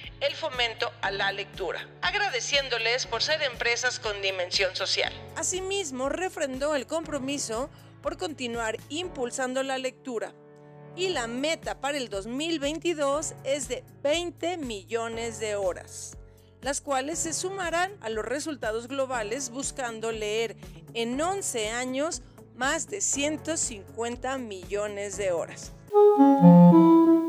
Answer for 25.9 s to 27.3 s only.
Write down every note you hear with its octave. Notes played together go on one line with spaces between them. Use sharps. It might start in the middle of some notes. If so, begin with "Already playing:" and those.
G#4
C#4
F3
E4
E4